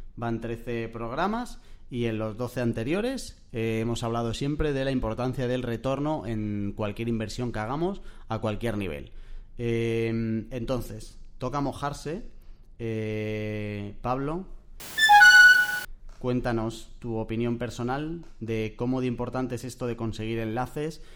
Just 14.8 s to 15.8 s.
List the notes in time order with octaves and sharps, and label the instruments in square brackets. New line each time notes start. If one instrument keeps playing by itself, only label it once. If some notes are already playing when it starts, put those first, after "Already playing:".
[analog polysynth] A6
G#5
F#6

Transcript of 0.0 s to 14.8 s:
Van 13 programas y en los 12 anteriores eh, hemos hablado siempre de la importancia del retorno en cualquier inversión que hagamos a cualquier nivel. Eh, entonces, toca mojarse. Eh, Pablo,